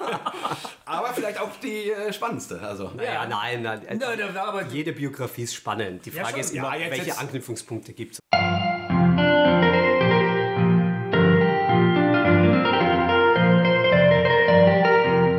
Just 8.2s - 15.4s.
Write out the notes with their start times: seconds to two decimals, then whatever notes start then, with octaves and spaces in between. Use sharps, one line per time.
8.33 G2 F3 F5
8.90 F2 C3 F3
9.18 D4
9.45 F2 F3 C4
9.62 A#4
9.73 C5
10.01 A#2 F3 G4
10.11 A#4
10.21 G4
10.56 A#2 F3
11.13 G2 D3 F3 A#4
11.41 G4
11.69 A#2 F3 F4
11.96 D4
12.14 F4
12.24 G2 F3 D4
12.43 A#3
12.53 C4
12.65 A#4
12.73 G4
12.80 F2 F3 F4
13.09 A#4
13.36 A#2 F3 C5
13.65 C5
13.84 C5
13.92 F2 C3 D5
14.11 A#4
14.25 C5
14.30 A#4
14.48 G2 F3 D5
14.67 G4
14.85 A#4
15.04 F2 C3 F3